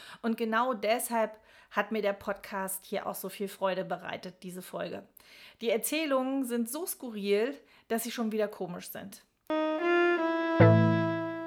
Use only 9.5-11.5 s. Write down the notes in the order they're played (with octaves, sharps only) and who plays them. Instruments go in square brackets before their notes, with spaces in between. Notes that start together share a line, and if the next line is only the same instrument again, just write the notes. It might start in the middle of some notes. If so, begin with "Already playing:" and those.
Already playing: [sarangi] D#4
F4
E4
[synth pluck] A2 E3 A3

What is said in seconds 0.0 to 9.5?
Und genau deshalb hat mir der Podcast hier auch so viel Freude bereitet, diese Folge. Die Erzählungen sind so skurril, dass sie schon wieder komisch sind.